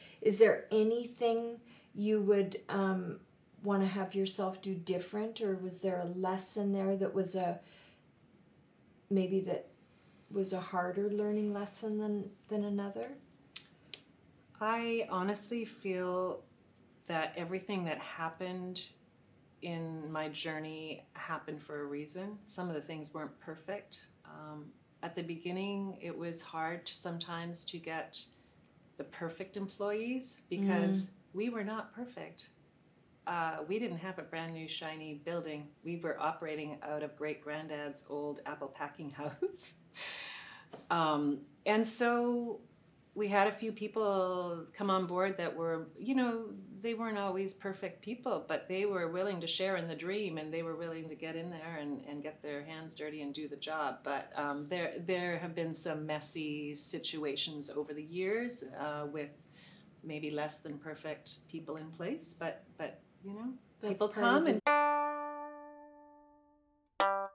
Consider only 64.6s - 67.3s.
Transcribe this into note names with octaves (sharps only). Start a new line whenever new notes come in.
D4
G3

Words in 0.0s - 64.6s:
is there anything you would um, want to have yourself do different, or was there a lesson there that was a maybe that was a harder learning lesson than than another? I honestly feel that everything that happened in my journey happened for a reason. Some of the things weren't perfect. Um, at the beginning, it was hard sometimes to get the perfect employees because mm. we were not perfect. Uh, we didn't have a brand new shiny building. We were operating out of great granddad's old apple packing house. Um, and so we had a few people come on board that were, you know, they weren't always perfect people, but they were willing to share in the dream and they were willing to get in there and, and get their hands dirty and do the job. But um, there, there have been some messy situations over the years uh, with maybe less than perfect people in place, but, but you know, That's people come and